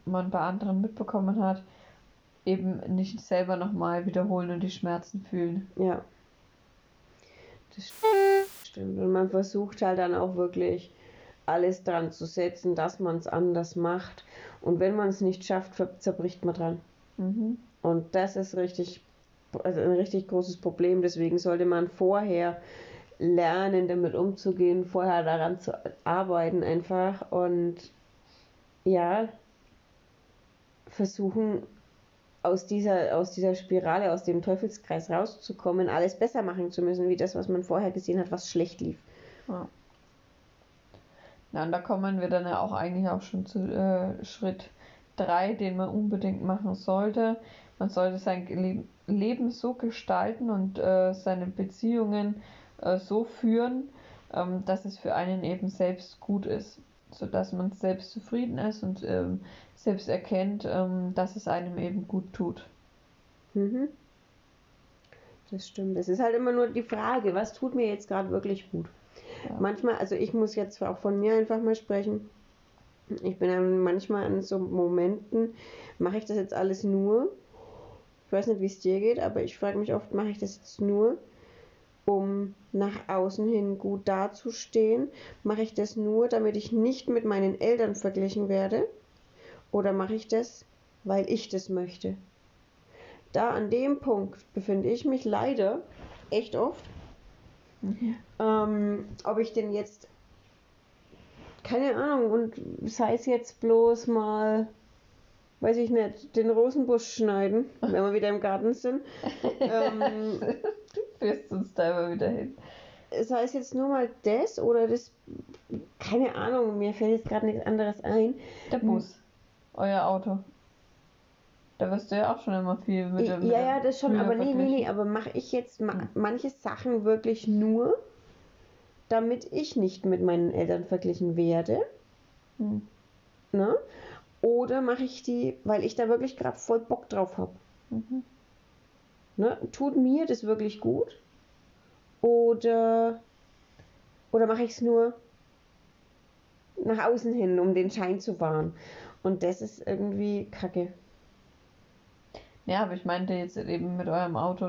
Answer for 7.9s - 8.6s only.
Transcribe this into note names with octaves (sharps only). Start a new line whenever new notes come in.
A4
G4